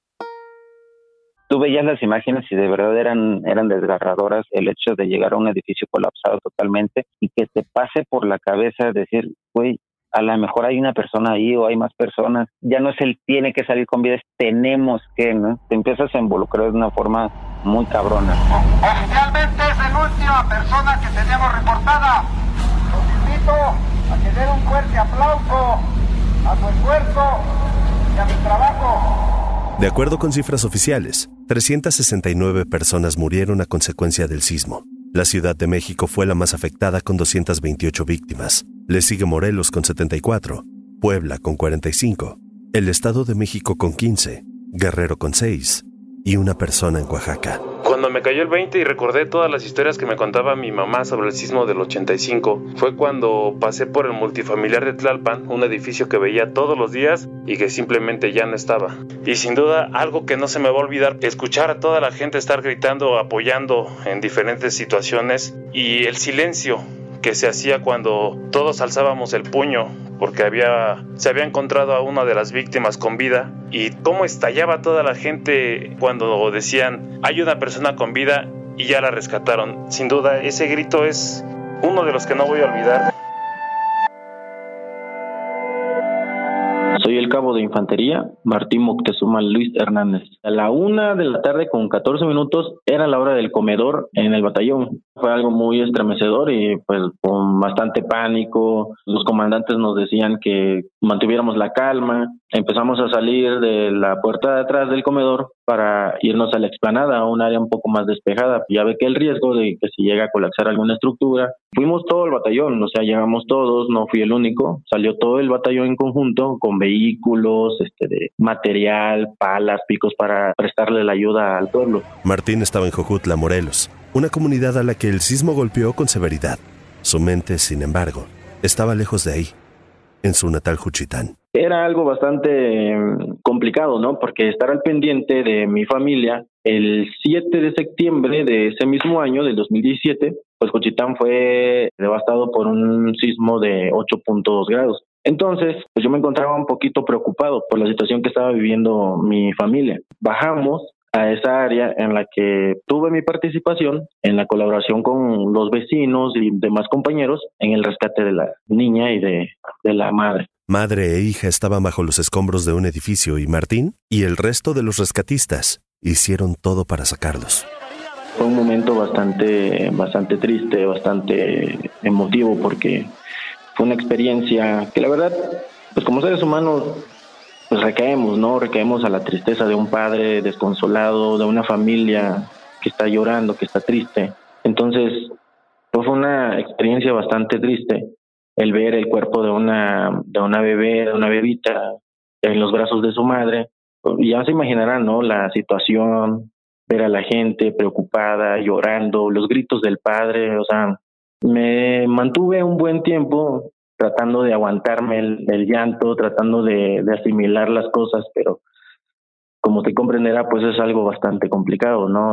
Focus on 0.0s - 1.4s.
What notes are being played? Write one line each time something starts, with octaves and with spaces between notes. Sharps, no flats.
A#4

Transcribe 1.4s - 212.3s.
Tú veías las imágenes y de verdad eran, eran desgarradoras el hecho de llegar a un edificio colapsado totalmente y que te pase por la cabeza decir, güey, a lo mejor hay una persona ahí o hay más personas. Ya no es el tiene que salir con vida, es tenemos que, ¿no? Te empiezas a involucrar de una forma muy cabrona. Oficialmente es la última persona que teníamos reportada. Los invito a que den un fuerte aplauso a su esfuerzo y a mi trabajo. De acuerdo con cifras oficiales, 369 personas murieron a consecuencia del sismo. La Ciudad de México fue la más afectada con 228 víctimas. Le sigue Morelos con 74, Puebla con 45, el Estado de México con 15, Guerrero con 6 y una persona en Oaxaca. Cuando me cayó el 20 y recordé todas las historias que me contaba mi mamá sobre el sismo del 85, fue cuando pasé por el multifamiliar de Tlalpan, un edificio que veía todos los días y que simplemente ya no estaba. Y sin duda, algo que no se me va a olvidar, escuchar a toda la gente estar gritando, apoyando en diferentes situaciones y el silencio que se hacía cuando todos alzábamos el puño porque había, se había encontrado a una de las víctimas con vida y cómo estallaba toda la gente cuando decían hay una persona con vida y ya la rescataron. Sin duda, ese grito es uno de los que no voy a olvidar. Soy el cabo de infantería, Martín Moctezuma Luis Hernández. A la una de la tarde con 14 minutos era la hora del comedor en el batallón. Fue algo muy estremecedor y pues con bastante pánico. Los comandantes nos decían que mantuviéramos la calma. Empezamos a salir de la puerta de atrás del comedor para irnos a la explanada, a un área un poco más despejada. Ya ve que el riesgo de que si llega a colapsar alguna estructura. Fuimos todo el batallón, o sea, llegamos todos, no fui el único. Salió todo el batallón en conjunto con vehículos, este, de material, palas, picos para prestarle la ayuda al pueblo. Martín estaba en Jojutla, Morelos, una comunidad a la que el sismo golpeó con severidad. Su mente, sin embargo, estaba lejos de ahí, en su natal Juchitán. Era algo bastante mm, complicado, ¿no? Porque estar al pendiente de mi familia, el 7 de septiembre de ese mismo año, del 2017, pues Juchitán fue devastado por un sismo de 8.2 grados. Entonces, pues yo me encontraba un poquito preocupado por la situación que estaba viviendo mi familia. Bajamos a esa área en la que tuve mi participación en la colaboración con los vecinos y demás compañeros en el rescate de la niña y de, de la madre. Madre e hija estaban bajo los escombros de un edificio y Martín y el resto de los rescatistas hicieron todo para sacarlos. Fue un momento bastante, bastante triste, bastante emotivo porque una experiencia que la verdad, pues como seres humanos, pues recaemos, ¿no? Recaemos a la tristeza de un padre desconsolado, de una familia que está llorando, que está triste. Entonces, pues fue una experiencia bastante triste el ver el cuerpo de una, de una bebé, de una bebita en los brazos de su madre. Ya se imaginarán, ¿no? La situación, ver a la gente preocupada, llorando, los gritos del padre, o sea, me mantuve un buen tiempo tratando de aguantarme el, llanto, tratando de, asimilar las cosas, pero como te comprenderá, pues es algo bastante complicado, ¿no?